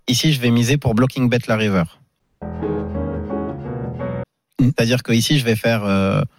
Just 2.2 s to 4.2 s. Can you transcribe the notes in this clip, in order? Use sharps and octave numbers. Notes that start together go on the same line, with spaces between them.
E1
E2 D#3 G#3
E1
D#2 D#3 A#3 C#4
G#2
E3 G#3 C#4 F#4
C#2
B2 A#3
E1
B2 F#3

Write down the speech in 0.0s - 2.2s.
Ici, je vais miser pour blocking bet la river.